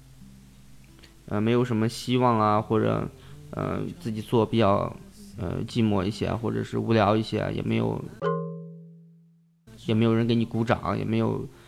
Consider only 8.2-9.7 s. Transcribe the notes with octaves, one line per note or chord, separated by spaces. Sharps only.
E3 G#4 A#4 C6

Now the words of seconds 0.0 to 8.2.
呃，没有什么希望啊，或者，呃，自己做比较，呃，寂寞一些，或者是无聊一些，也没有，